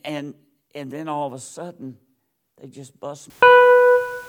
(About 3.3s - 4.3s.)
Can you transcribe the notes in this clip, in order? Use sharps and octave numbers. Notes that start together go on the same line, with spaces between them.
B4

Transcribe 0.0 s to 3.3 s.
and, and then all of a sudden, they just bust